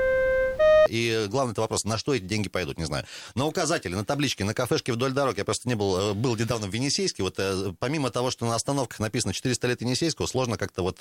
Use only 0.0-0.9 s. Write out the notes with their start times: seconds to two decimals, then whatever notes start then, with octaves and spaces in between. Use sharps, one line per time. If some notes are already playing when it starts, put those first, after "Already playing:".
Already playing: C5
0.59 D#5